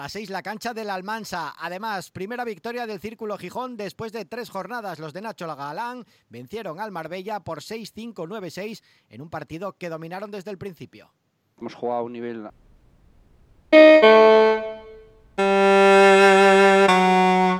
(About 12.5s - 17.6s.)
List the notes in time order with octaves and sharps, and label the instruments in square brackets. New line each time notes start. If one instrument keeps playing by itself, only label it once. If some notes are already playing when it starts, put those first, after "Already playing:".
[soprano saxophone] D#4
A3
[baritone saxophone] G3
F#3